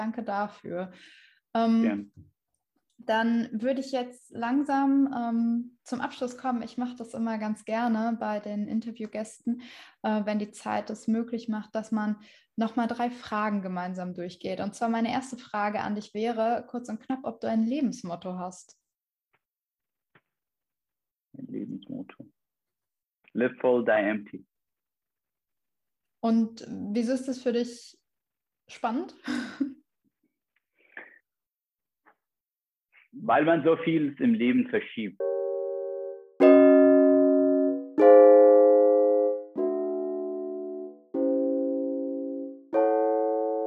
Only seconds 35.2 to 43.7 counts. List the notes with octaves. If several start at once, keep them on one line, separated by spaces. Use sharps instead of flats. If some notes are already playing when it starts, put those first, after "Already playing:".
Already playing: G4 A#4 C#5
C#4 F#4 B4 D#5
D#4 G#4 C5 F5
A3 D4 F#4 B4 E5
C#4 E4 G4 C5
E4 A4 C#5 F#5 A5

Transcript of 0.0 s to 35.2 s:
Danke dafür. Ähm, ja dann würde ich jetzt langsam ähm, zum Abschluss kommen. Ich mache das immer ganz gerne bei den Interviewgästen, äh, wenn die Zeit es möglich macht, dass man nochmal drei Fragen gemeinsam durchgeht. Und zwar meine erste Frage an dich wäre, kurz und knapp, ob du ein Lebensmotto hast. Ein Lebensmotto. Live full, die empty. Und wieso ist das für dich spannend? weil man so viel im Leben verschiebt.